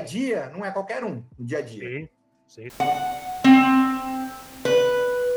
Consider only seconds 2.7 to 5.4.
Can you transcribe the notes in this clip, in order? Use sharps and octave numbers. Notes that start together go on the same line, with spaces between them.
F#5
C4
B4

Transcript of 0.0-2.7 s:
dia, não é qualquer um no dia a dia. Sim, sim,